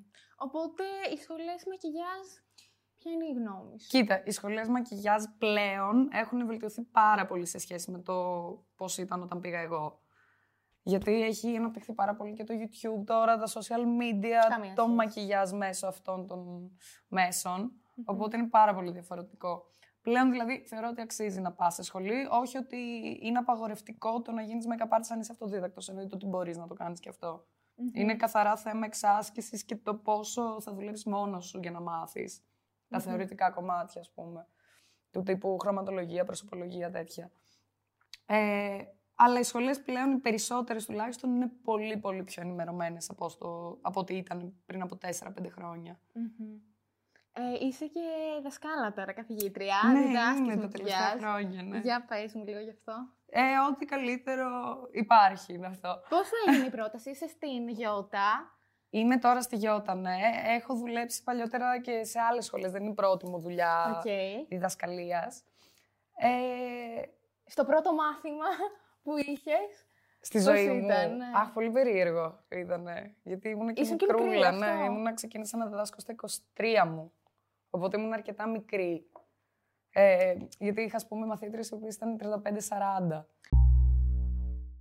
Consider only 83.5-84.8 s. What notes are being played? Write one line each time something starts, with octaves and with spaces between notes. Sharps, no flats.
B1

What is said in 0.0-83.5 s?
Οπότε οι σχολές μακιγιάζ, ποια είναι η γνώμη σου; Κοίτα, οι σχολές μακιγιάζ πλέον έχουν βελτιωθεί πάρα πολύ σε σχέση με το πώς ήταν όταν πήγα εγώ. Γιατί έχει αναπτυχθεί πάρα πολύ και το YouTube τώρα, τα social media, το μακιγιάζ μέσω αυτών των μεσων Οπότε είναι πάρα πολύ διαφορετικό. Πλέον δηλαδή θεωρώ ότι αξίζει να πας σε σχολή. Όχι ότι είναι απαγορευτικό το να γίνεις με artist αν είσαι αυτοδίδακτος. Εννοείται ότι μπορείς να το κάνεις και αυτο Είναι καθαρά θέμα εξάσκησης και το πόσο θα δουλεύει μόνος σου για να μαθει Τα θεωρητικά κομμάτια, ας πούμε. Του τύπου χρωματολογία, προσωπολογία, τέτοια. Ε, αλλά οι σχολές πλέον, οι περισσότερες τουλάχιστον, είναι πολύ πολύ πιο ενημερωμένες από, από ό,τι ήταν πριν από 4-5 χρονια ε, είσαι και δασκάλα τώρα, καθηγήτρια. Ναι, είμαι τα τελευταία χρόνια, ναι. Για πες μου λίγο γι' αυτό. Ε, ό,τι καλύτερο υπάρχει είναι αυτό. Πώς έγινε η πρόταση, είσαι στην Γιώτα. Είμαι τώρα στη Γιώτα, ναι. Έχω δουλέψει παλιότερα και σε άλλες σχολές. Δεν είναι η πρώτη μου δουλειά okay. διδασκαλίας. Ε... Στο πρώτο μάθημα που είχες, Στη ζωή ήταν, μου. Ναι. Αχ, πολύ περίεργο ήταν. Γιατί ήμουν και Ήσουν μικρούλα. Και ναι, ήμουν ξεκίνησα να διδάσκω στα 23 μου. Οπότε ήμουν αρκετά μικρή. Ε, γιατί είχα, ας πούμε, μαθήτρες οι οποίες ήταν 35-40.